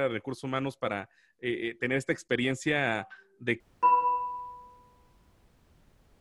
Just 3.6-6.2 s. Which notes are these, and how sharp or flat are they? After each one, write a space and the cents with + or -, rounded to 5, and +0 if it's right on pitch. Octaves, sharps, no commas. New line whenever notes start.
B4 +0 B5 +0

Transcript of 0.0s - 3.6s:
de recursos humanos para eh, eh, tener esta experiencia de